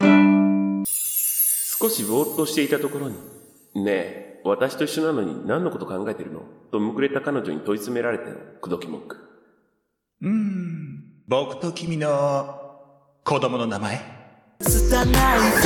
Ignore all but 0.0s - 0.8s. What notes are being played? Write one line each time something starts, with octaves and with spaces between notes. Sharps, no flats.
G3 D4 E5